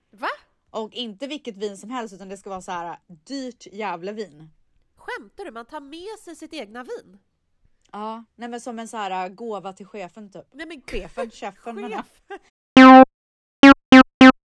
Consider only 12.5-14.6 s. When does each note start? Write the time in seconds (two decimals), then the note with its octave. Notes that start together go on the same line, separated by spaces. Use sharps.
12.77 C4
13.63 C#4
13.92 C4
14.21 C4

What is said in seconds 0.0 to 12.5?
Va? Och inte vilket vin som helst utan det ska vara så här dyrt jävla vin. Skämtar du? Man tar med sig sitt egna vin? Ja, nej men som en så här gåva till chefen typ. Nej men Chefen, chefen. Chefen.